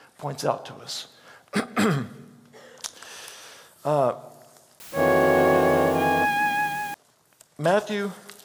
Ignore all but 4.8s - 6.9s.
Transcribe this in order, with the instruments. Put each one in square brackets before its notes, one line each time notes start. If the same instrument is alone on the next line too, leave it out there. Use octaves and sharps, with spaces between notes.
[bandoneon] F2 D#3 E3 [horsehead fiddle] F#4 C#5
[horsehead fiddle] G#5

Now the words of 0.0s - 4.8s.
points out to us. uh,